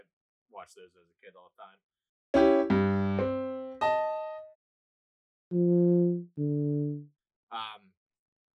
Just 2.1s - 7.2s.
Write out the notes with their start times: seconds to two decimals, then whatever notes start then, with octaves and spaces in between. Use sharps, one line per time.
2.34 C#4 E4 G4
2.70 G2
3.19 C4
3.81 D#5 A5
5.52 F3
6.38 D3